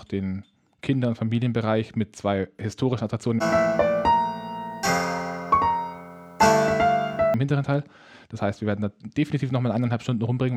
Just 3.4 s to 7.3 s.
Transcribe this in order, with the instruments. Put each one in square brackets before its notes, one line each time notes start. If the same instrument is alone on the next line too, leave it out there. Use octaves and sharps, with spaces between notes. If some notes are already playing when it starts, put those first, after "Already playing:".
Already playing: [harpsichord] A#1 A2 E3 A3 E4
[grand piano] E5
D5
A#5
[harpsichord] F2 C#3 F3 C#4 G4
[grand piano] C#6
A#5
[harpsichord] G2 D3 A3 C#4 E4 [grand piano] A5
[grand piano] E5
F5
E5